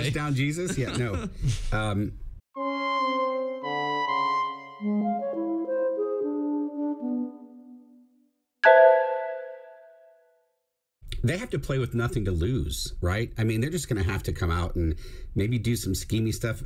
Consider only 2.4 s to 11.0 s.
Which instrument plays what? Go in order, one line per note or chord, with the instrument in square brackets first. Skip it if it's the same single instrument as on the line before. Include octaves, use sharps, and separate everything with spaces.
[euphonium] C#4 [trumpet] C6
[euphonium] C4
[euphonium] D3 [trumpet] B5
[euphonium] C#3 [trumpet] C6
[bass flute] G#3
F5
C#5
E4
C5
G#4
D4
D4
B3
[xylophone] B4 C5 E5 A5 F#6 G#6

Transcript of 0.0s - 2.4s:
touchdown, Jesus. Yeah, no. um,